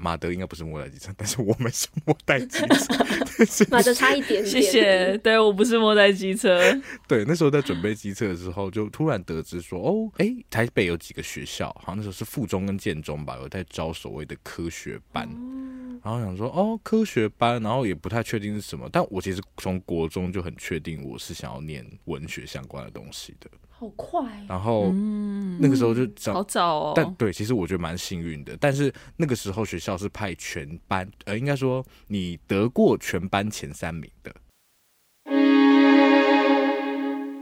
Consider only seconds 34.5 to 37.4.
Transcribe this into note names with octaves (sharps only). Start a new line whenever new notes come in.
C#4 D#4 G#4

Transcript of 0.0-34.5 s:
马德应该不是末代机车，但是我们是末代机测， 马德差一点点。谢谢，对，我不是末代机车。对，那时候在准备机测的时候，就突然得知说，哦，哎、欸，台北有几个学校，好像那时候是附中跟建中吧，有在招所谓的科学班，然后想说，哦，科学班，然后也不太确定是什么，但我其实从国中就很确定我是想要念文学相关的东西的，好快。然后嗯那个时候就找、嗯、好早哦。但对，其实我觉得蛮幸运的。但是那个时候学校是派全班，呃，应该说你得过全班前三名的，